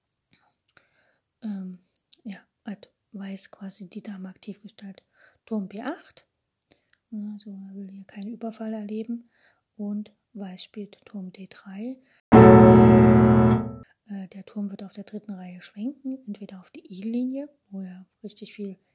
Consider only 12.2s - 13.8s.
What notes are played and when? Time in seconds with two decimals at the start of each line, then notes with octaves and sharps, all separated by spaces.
12.32 E1 A2 F#3 A4